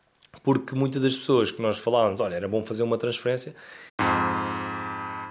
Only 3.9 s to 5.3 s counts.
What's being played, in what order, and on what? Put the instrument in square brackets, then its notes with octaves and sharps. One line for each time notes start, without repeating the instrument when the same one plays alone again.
[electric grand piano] F2 G#2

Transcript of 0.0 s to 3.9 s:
Porque muitas das pessoas que nós falávamos, olha, era bom fazer uma transferência,